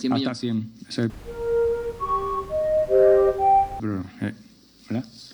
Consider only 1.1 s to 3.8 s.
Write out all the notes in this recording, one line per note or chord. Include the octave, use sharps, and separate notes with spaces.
A#4
G4 C#6
D#5
G4 C5 D#5
G5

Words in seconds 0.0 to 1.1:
100 millones? Hasta 100, ese es el